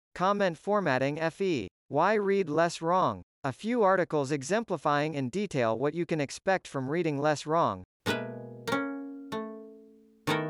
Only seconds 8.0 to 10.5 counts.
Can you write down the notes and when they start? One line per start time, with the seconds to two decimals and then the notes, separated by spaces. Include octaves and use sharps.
8.06 B2 G#3 A#3 B4 E5
8.67 A#3 C#4
9.32 A3
10.27 D#3 A3 B3 E4 A4 A#4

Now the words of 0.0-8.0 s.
Comment formatting FE. Why read Less Wrong? A few articles exemplifying in detail what you can expect from reading Less Wrong,